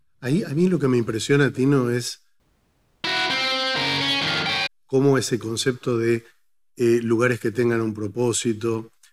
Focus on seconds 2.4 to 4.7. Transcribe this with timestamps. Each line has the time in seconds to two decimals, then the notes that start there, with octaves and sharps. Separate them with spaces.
3.04 E4 F#4
3.30 C4
3.76 C#3 A#4
4.01 C#4
4.22 F2 D#3
4.46 C#5 G5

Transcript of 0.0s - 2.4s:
Ahí, a mí lo que me impresiona, Tino, es